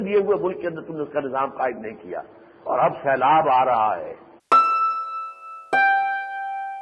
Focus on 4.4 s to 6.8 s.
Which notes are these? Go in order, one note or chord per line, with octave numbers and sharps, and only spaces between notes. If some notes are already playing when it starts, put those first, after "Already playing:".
E6
G5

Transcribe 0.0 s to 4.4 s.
دیے ہوئے ملک کے اندر تم نے اس کا نظام قائم نہیں کیا۔ اور اب سیلاب آ رہا ہے۔